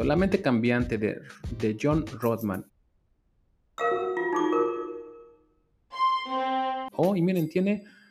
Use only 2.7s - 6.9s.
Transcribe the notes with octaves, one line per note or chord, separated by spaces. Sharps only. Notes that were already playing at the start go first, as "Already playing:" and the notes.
A#4 F5 E6
F#4
F4
D#4 G#4 D6
A#4
C6
C4